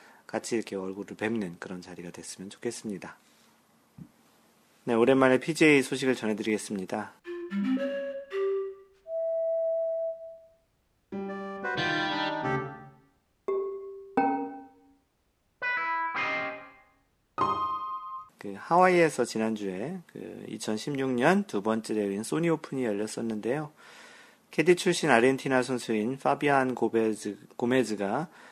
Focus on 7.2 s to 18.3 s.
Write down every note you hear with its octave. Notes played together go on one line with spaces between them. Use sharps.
F4
G3
C4
C#5
G4
E5
G3
D5
F#4 B4 C5
D#3 G3 F4 G6
D4 D#4
D2 C#3 G4 A4
G4
C#4 A#4 G5 A#5
B4
E4
B3 C#4 G4 C5 D#5
C6 D#6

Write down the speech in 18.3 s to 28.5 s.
그 하와이에서 지난주에 그 2016년 두 번째 대회인 소니 오픈이 열렸었는데요. 캐디 출신 아르헨티나 선수인 파비안 고베즈, 고메즈가